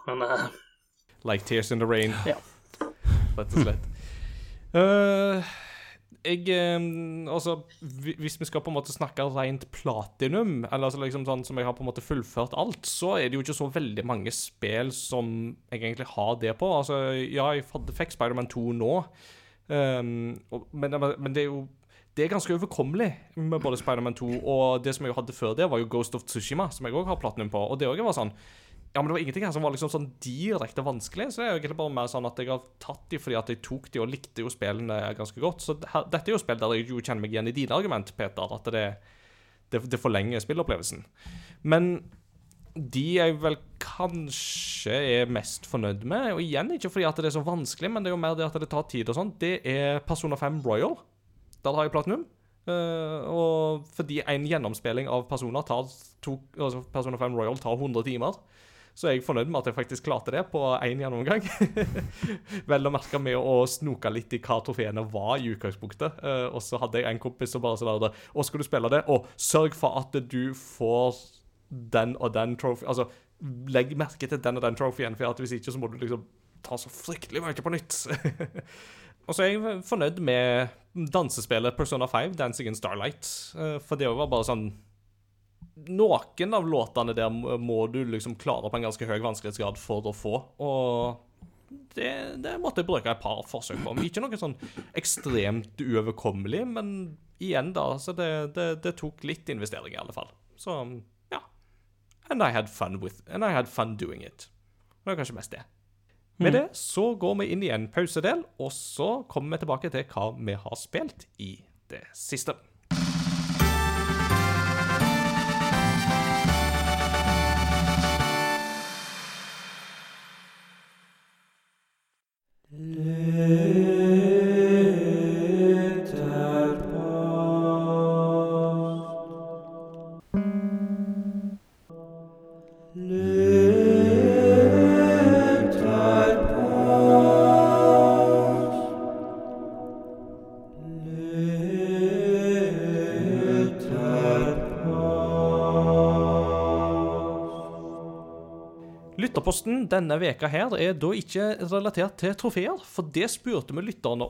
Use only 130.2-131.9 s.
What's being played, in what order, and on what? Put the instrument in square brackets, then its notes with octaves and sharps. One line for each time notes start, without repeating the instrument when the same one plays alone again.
[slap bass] G3 G#3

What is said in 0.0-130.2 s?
men uh, Like Tears in the Rain, ja. rett og slett. Eh, jeg eh, Altså, hvis vi skal på en måte snakke rent platinum, eller altså liksom sånn som jeg har på en måte fullført alt, så er det jo ikke så veldig mange spill som jeg egentlig har det på. Altså, ja, jeg fikk Spiderman 2 nå, um, men, men det er jo det er ganske overkommelig med både Spiderman 2 og det som jeg hadde før det, var jo Ghost of Tsushima, som jeg òg har platinum på. Og det også var sånn Ja, men det var ingenting her som var liksom sånn direkte vanskelig, så det er jo egentlig bare mer sånn at jeg har tatt de fordi at jeg tok de og likte jo spillene ganske godt. Så her, dette er jo spill der jeg jo kjenner meg igjen i dine argument, Peter, at det, det, det forlenger spillopplevelsen. Men de jeg vel kanskje er mest fornøyd med, og igjen ikke fordi at det er så vanskelig, men det er jo mer det at det tar tid og sånn, det er Persona 5 Royal. Der har jeg platinum. Uh, og fordi en gjennomspilling av Persona tar to, altså Persona 5 Royal tar 100 timer, så er jeg fornøyd med at jeg faktisk klarte det på én gjennomgang. Vel å merke med å snoke litt i hva trofeene var i utgangspunktet. Eh, og så hadde jeg en kompis som bare sa det. Å, skal du spille det? Og sørg for at du får den og den trophy Altså, legg merke til den og den trofeen, for hvis ikke så må du liksom ta så fryktelig mye på nytt. og så er jeg fornøyd med dansespillet Persona 5, 'Dancing in Starlight'. eh, For det var bare sånn Noen av låtene der må du liksom klare på en ganske høy vanskelighetsgrad for å få. Og det, det måtte jeg bruke et par forsøk på. Men ikke noe sånn ekstremt uoverkommelig, men igjen, da. Så det, det, det tok litt investering, i alle fall. Så ja. And I had fun with And I had fun doing it. Det var kanskje mest det. Med det så går vi inn i en pausedel, og så kommer vi tilbake til hva vi har spilt i det siste.